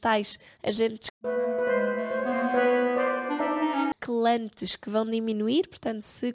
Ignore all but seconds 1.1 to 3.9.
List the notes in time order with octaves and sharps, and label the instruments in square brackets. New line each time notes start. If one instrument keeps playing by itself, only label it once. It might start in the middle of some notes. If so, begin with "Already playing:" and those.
[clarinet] A3 [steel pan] B4
[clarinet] A#3
A3
[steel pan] B4
[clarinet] G#3 [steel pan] C5
[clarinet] A3
[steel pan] C5
C#5
[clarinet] B3
[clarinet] A#3 [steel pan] C5
[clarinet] B3
[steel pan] B4 C#5
C5 D5
[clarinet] D4
[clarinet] D#4 [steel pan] D5 E5
[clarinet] D#4
C#4